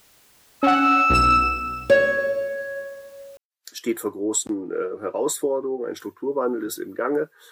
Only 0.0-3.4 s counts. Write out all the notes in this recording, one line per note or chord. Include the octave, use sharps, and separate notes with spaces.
C#4 F#5 E6
B1 E7
C#5